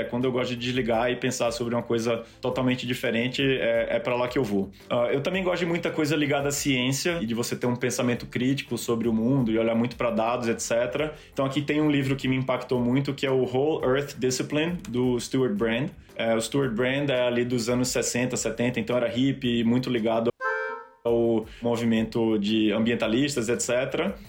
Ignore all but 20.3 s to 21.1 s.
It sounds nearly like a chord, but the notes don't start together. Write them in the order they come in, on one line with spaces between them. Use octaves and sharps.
C5 A4 A#4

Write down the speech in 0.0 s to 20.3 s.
É quando eu gosto de desligar e pensar sobre uma coisa totalmente diferente, é, é para lá que eu vou. Uh, eu também gosto de muita coisa ligada à ciência e de você ter um pensamento crítico sobre o mundo e olhar muito para dados, etc. Então aqui tem um livro que me impactou muito, que é o Whole Earth Discipline, do Stuart Brand. É, o Stuart Brand é ali dos anos 60, 70, então era hippie, muito ligado